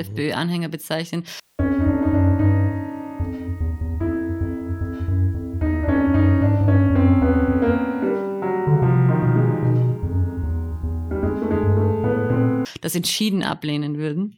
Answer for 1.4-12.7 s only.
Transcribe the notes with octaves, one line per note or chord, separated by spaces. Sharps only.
F2 C#4
D#4
F2 D4
D#4
F#2 D4
G2 D#4
F2
E2
E2
F2 E4
F2
F2
F#2
F2
E2 D#4
D4
F2 C#4
F#2 D#4
G#2 D4
G#2
G2 C#4
F2
F#2 C4
E2 B3
F2
A#3
G3
F#3
D3
C#3
C3 F3
D#3
B2
G#3
B2
F2
F#2
F2
E2
E2
G3
F2 G#3
A3
G#3
G2
A3
A2 B3
A#2 C4